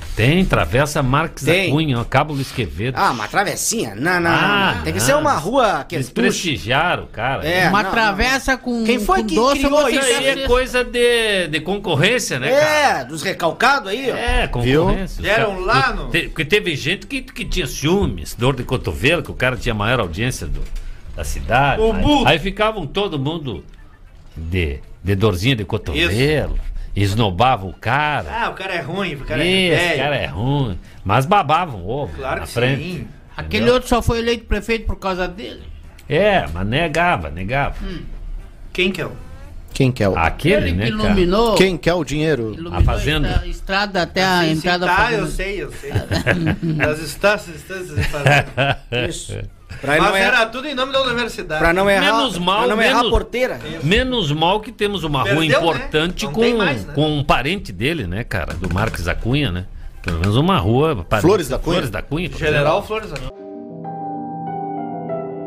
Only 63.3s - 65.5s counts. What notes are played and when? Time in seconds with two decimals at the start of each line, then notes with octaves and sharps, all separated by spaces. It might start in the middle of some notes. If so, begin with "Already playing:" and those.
Already playing: G3 D#5
63.39 D4
63.54 A#3
63.70 E3
63.84 G3 G5
64.01 D4
64.15 A#3
64.31 E3
64.47 G3 F#5
64.62 D4
64.77 A#3 F5
64.93 E3
65.09 G3 E5
65.24 D4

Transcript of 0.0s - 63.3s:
Tem, Travessa Marques Tem. da Cunha, Cabo Luiz Quevedo. Ah, uma travessinha? Não, não, Ah, não. Tem que não. ser uma rua que é tuxa. Desprestigiaram o cara. É, Uma não, travessa com, Quem foi com que doce criou você isso Isso aí é coisa de, de concorrência, né, cara? É, dos recalcados aí, ó. É, concorrência. Deram lá no- Te- Porque teve gente que, que tinha ciúmes, dor de cotovelo, que o cara tinha maior audiência do, da cidade. O aí, aí ficavam todo mundo de, de dorzinha de cotovelo, esnobavam o cara. Ah, o cara é ruim, o cara é Esse velho. cara é ruim. Mas babavam o ovo Claro na que frente. sim. Aquele Entendeu? outro só foi eleito prefeito por causa dele. É, mas negava, negava. Quem que é o? Quem quer o... Aquele, Ele né, que cara? iluminou, Quem quer o dinheiro? iluminou A fazenda. estra- estrada até a Sim, sim, entrada tá, da eu sei, eu sei. Das instâncias, instâncias de fazenda. Isso. Pra Mas não, errar, era tudo em nome da universidade. pra não errar, Menos mal, pra não errar a menos- porteira. Menos mal que temos uma rua Perdeu, né? importante Não com, mais, né? com um parente dele, né, cara? Do Marques da Cunha, né? Pelo menos uma rua. parente- Flores da Cunha? Flores da Cunha. por General exemplo. Flores